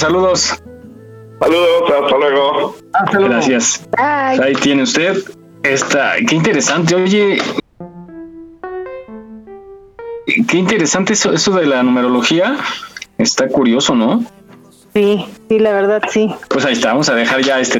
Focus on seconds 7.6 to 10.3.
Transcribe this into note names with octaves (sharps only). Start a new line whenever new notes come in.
F3
E4
F#4
C5
A3
G4
A#4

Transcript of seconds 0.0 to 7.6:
Saludos. Saludos, hasta luego. Hasta luego. Gracias. Ahí tiene usted. Esta, qué interesante, oye,